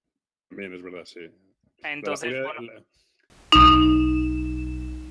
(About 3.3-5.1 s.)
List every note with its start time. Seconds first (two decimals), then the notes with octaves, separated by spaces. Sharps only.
3.52 B1 D#4 E7